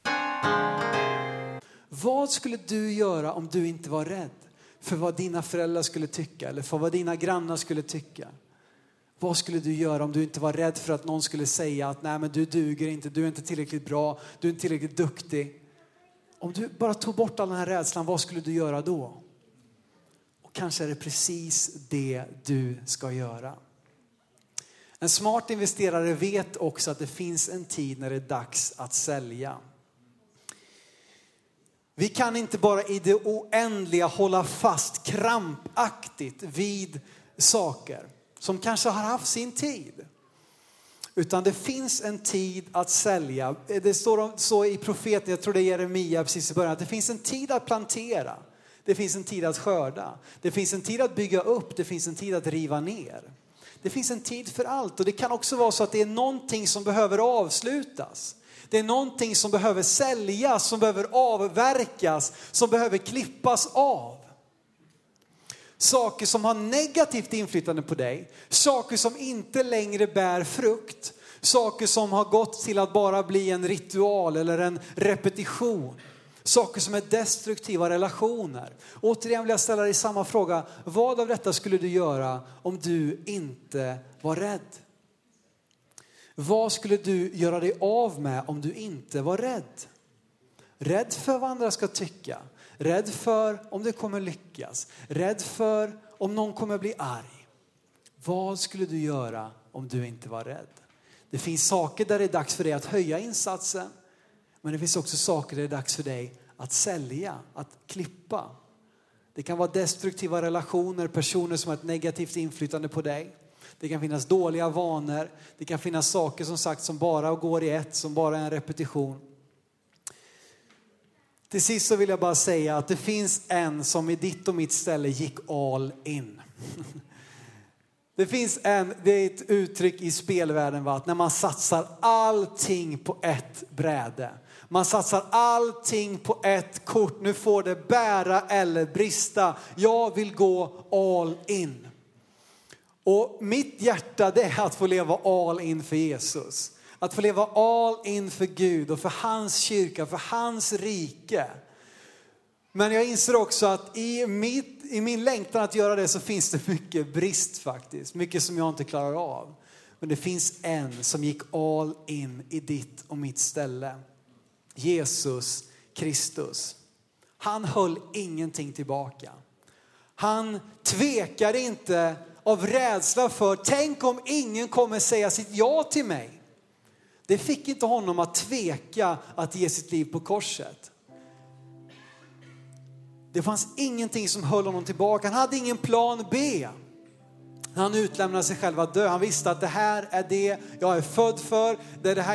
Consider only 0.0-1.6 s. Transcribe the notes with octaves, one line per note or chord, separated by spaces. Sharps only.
C4 D4 C#5 F#5 G#5
D3 F3 G#3
F3 A#3
C3 G#4 C5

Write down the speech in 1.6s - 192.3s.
Vad skulle du göra om du inte var rädd för vad dina föräldrar skulle tycka eller för vad dina grannar skulle tycka? Vad skulle du göra om du inte var rädd för att någon skulle säga att nej men du duger inte, du är inte tillräckligt bra, du är inte tillräckligt duktig. Om du bara tog bort all den här rädslan, vad skulle du göra då? Och kanske är det precis det du ska göra. En smart investerare vet också att det finns en tid när det är dags att sälja. Vi kan inte bara i det oändliga hålla fast krampaktigt vid saker som kanske har haft sin tid. Utan det finns en tid att sälja. Det står så i profeten, jag tror det är Jeremia precis i början, att det finns en tid att plantera. Det finns en tid att skörda. Det finns en tid att bygga upp. Det finns en tid att riva ner. Det finns en tid för allt och det kan också vara så att det är någonting som behöver avslutas. Det är någonting som behöver säljas, som behöver avverkas, som behöver klippas av. Saker som har negativt inflytande på dig, saker som inte längre bär frukt, saker som har gått till att bara bli en ritual eller en repetition. Saker som är destruktiva relationer. Återigen vill jag ställa dig samma fråga. Vad av detta skulle du göra om du inte var rädd? Vad skulle du göra dig av med om du inte var rädd? Rädd för vad andra ska tycka. Rädd för om det kommer lyckas. Rädd för om någon kommer bli arg. Vad skulle du göra om du inte var rädd? Det finns saker där det är dags för dig att höja insatsen. Men det finns också saker där det är dags för dig att sälja, att klippa. Det kan vara destruktiva relationer, personer som har ett negativt inflytande på dig. Det kan finnas dåliga vanor. Det kan finnas saker som sagt som bara går i ett, som bara är en repetition. Till sist så vill jag bara säga att det finns en som i ditt och mitt ställe gick all in. Det finns en, det är ett uttryck i spelvärlden va? att när man satsar allting på ett bräde. Man satsar allting på ett kort. Nu får det bära eller brista. Jag vill gå all in. Och mitt hjärta det är att få leva all in för Jesus. Att få leva all in för Gud och för hans kyrka, för hans rike. Men jag inser också att i, mitt, i min längtan att göra det så finns det mycket brist faktiskt. Mycket som jag inte klarar av. Men det finns en som gick all in i ditt och mitt ställe. Jesus Kristus. Han höll ingenting tillbaka. Han tvekade inte av rädsla för, tänk om ingen kommer säga sitt ja till mig. Det fick inte honom att tveka att ge sitt liv på korset. Det fanns ingenting som höll honom tillbaka. Han hade ingen plan B. Han utlämnade sig själv att dö. Han visste att det här är det jag är född för, det är det här